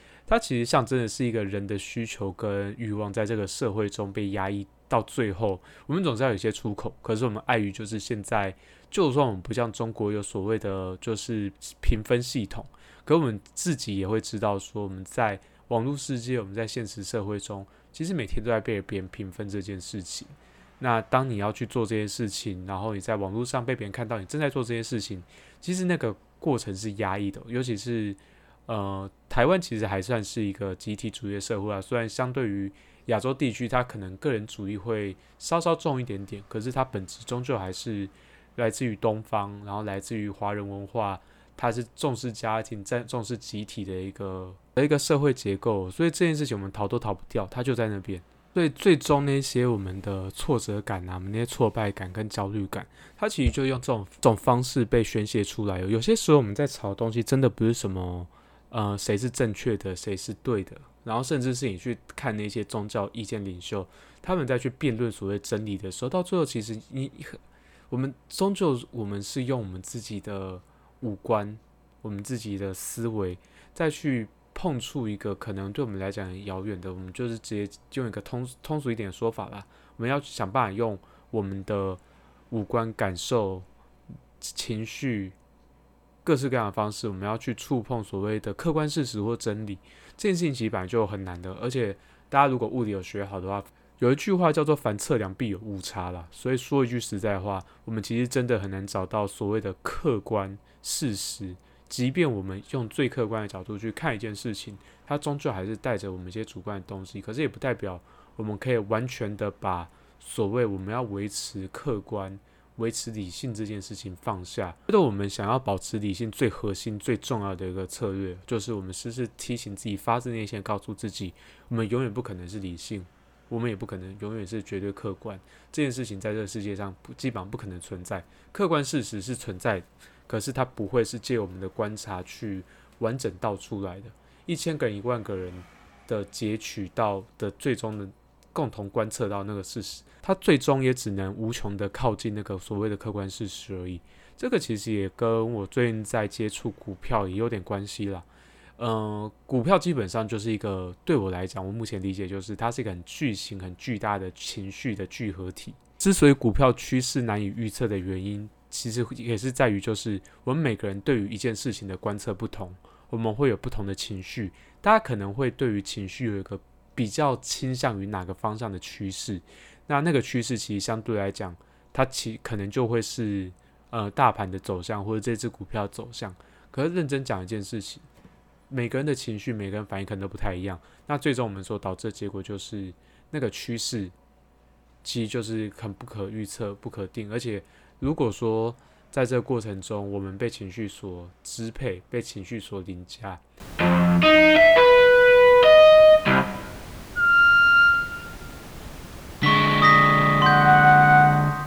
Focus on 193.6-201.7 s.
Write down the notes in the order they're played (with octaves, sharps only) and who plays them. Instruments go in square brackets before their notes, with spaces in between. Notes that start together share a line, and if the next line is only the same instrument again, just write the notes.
[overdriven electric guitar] F2
D#4
E5
B4
D#5
C2
[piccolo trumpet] F6
[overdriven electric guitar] D3 G#3 [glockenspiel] C#6 B6
[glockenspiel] D#6 A#6 B6
[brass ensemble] F#5 [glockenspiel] C6 G6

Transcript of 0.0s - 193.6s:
它其实象征的是一个人的需求跟欲望在这个社会中被压抑。到最后，我们总是要有一些出口，可是我们碍于就是现在，就算我们不像中国有所谓的就是评分系统，可我们自己也会知道说，我们在网络世界，我们在现实社会中，其实每天都在被别人评分这件事情。那当你要去做这件事情，然后你在网络上被别人看到你正在做这件事情，其实那个过程是压抑的，尤其是呃，台湾其实还算是一个集体主义社会啊，虽然相对于。亚洲地区，它可能个人主义会稍稍重一点点，可是它本质终究还是来自于东方，然后来自于华人文化，它是重视家庭、在重视集体的一个的一个社会结构，所以这件事情我们逃都逃不掉，它就在那边。所以最终那些我们的挫折感啊，我们那些挫败感跟焦虑感，它其实就用这种这种方式被宣泄出来。有些时候我们在吵的东西，真的不是什么呃谁是正确的，谁是对的。然后，甚至是你去看那些宗教意见领袖，他们在去辩论所谓真理的时候，到最后其实你我们终究我们是用我们自己的五官、我们自己的思维，再去碰触一个可能对我们来讲很遥远的，我们就是直接用一个通通俗一点的说法啦，我们要想办法用我们的五官感受、情绪。各式各样的方式，我们要去触碰所谓的客观事实或真理，这件事情其实本来就很难的。而且大家如果物理有学好的话，有一句话叫做“凡测量必有误差”啦。所以说一句实在话，我们其实真的很难找到所谓的客观事实。即便我们用最客观的角度去看一件事情，它终究还是带着我们一些主观的东西。可是也不代表我们可以完全的把所谓我们要维持客观。维持理性这件事情放下，觉得我们想要保持理性最核心、最重要的一个策略，就是我们时时提醒自己，发自内心告诉自己，我们永远不可能是理性，我们也不可能永远是绝对客观。这件事情在这个世界上不基本上不可能存在。客观事实是存在，可是它不会是借我们的观察去完整道出来的。一千个人、一万个人的截取到的最终的。共同观测到那个事实，它最终也只能无穷的靠近那个所谓的客观事实而已。这个其实也跟我最近在接触股票也有点关系啦。嗯，股票基本上就是一个对我来讲，我目前理解就是它是一个很巨型、很巨大的情绪的聚合体。之所以股票趋势难以预测的原因，其实也是在于就是我们每个人对于一件事情的观测不同，我们会有不同的情绪。大家可能会对于情绪有一个。比较倾向于哪个方向的趋势？那那个趋势其实相对来讲，它其可能就会是呃大盘的走向或者这只股票走向。可是认真讲一件事情，每个人的情绪、每个人反应可能都不太一样。那最终我们所导致的结果就是那个趋势其实就是很不可预测、不可定。而且如果说在这个过程中我们被情绪所支配、被情绪所凌驾，